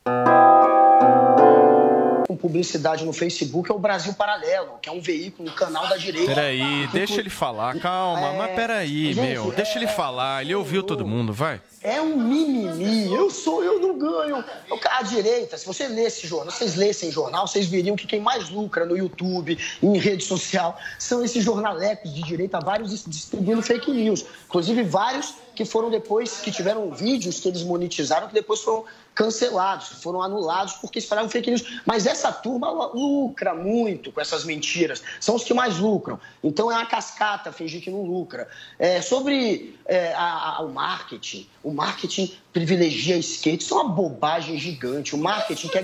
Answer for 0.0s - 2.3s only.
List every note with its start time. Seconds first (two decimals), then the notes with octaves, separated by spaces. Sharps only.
0.06 B2
0.26 E4 G4 C5 D#5
0.62 G4 C#5
1.00 B2 C4
1.37 D3 F4 F#4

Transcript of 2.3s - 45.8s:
com publicidade no Facebook é o Brasil Paralelo, que é um veículo, um canal da direita. Peraí, deixa ele falar, calma, É, mas peraí, gente, meu, deixa ele falar, ele ouviu todo mundo, vai. É um mimimi. Eu sou, eu não ganho. Eu- A direita, se você lesse jornal, vocês lessem jornal, vocês veriam que quem mais lucra no YouTube, em rede social, são esses jornalecos de direita, vários dis- distribuindo fake news. Inclusive vários que foram depois, que tiveram vídeos que eles monetizaram, que depois foram cancelados, foram anulados porque espalharam fake news. Mas essa turma lucra muito com essas mentiras. São os que mais lucram. Então é uma cascata fingir que não lucra. É, sobre é, a- a- o marketing, o marketing privilegia a esquerda. Isso é uma bobagem gigante. O marketing quer